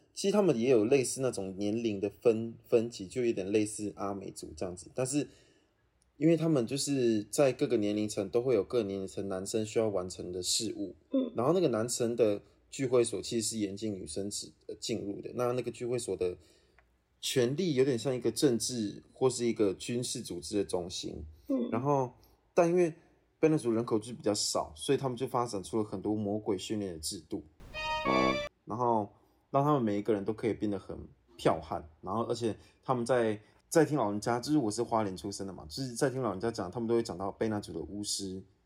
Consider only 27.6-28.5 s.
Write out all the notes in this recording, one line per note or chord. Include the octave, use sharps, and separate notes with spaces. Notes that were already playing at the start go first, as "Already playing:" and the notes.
D#5 A#5
C2 C#5 D5 E5 D6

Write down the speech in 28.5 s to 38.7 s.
然后让他们每一个人都可以变得很剽悍，然后而且他们在在听老人家，就是我是花莲出生的嘛，就是在听老人家讲，他们都会讲到卑南族的巫师